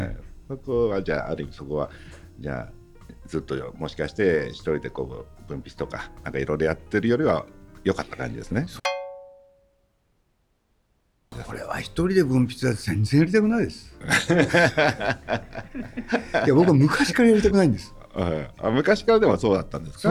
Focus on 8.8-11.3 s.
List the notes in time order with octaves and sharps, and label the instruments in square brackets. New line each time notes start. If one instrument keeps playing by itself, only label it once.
[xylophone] C#5 F#5 A5 C#6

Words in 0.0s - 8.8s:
はいそこはじゃあある意味そこはじゃあずっとよもしかして一人でこう分泌とかなんかいろいろやってるよりは良かった感じですね。